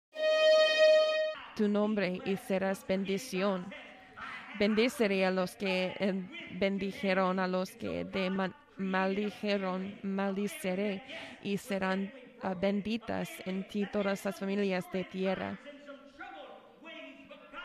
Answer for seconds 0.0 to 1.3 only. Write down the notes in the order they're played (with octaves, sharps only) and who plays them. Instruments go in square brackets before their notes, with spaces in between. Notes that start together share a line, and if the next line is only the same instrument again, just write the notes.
[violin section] D#5